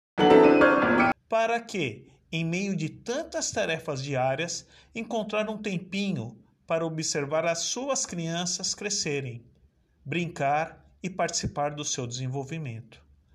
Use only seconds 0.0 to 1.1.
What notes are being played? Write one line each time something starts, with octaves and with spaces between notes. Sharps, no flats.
B1 D3 E3 A4 F#5 F#7
F#3 B3 C4 D4 E4 A4
C4 D4 D#7
C5 D5 C#6 F6 F#6 G#6
G#1 E2 A#2
E4 G5 D6 E6 C#7 D#7